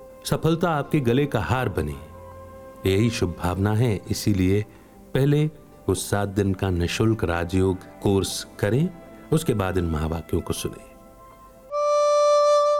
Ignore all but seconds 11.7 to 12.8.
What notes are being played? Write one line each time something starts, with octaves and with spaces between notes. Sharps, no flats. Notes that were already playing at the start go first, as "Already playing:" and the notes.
D5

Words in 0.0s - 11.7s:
सफलता आपके गले का हार बने। यही शुभ भावना है, इसीलिए पहले उस सात दिन का निशुल्क राजयोग कोर्स करें, उसके बाद इन महावाक्यों को सुने।